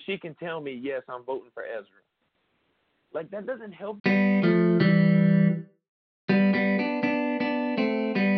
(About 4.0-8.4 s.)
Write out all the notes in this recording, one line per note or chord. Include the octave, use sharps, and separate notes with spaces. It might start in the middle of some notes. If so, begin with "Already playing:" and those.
G3 B3
F3 A3
E3 G3
G3 B3
G3 B3
B3 D4
B3 D4
B3 D4
A3 C4
G3 B3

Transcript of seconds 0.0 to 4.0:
she can tell me yes, I'm voting for Ezra. Like that doesn't help